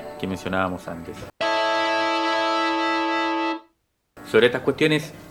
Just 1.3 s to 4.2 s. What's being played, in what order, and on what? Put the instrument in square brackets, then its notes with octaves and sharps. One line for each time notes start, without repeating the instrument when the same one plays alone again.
[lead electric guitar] E4 E5 [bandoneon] A4 C#5 D#5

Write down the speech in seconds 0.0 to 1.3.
que mencionábamos antes.